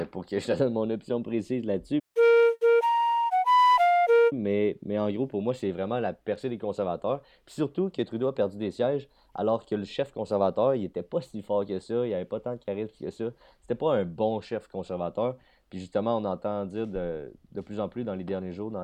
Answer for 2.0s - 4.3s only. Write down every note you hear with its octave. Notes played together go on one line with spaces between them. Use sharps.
A#4
A#4
A#5
F#5
B5
F5
A#4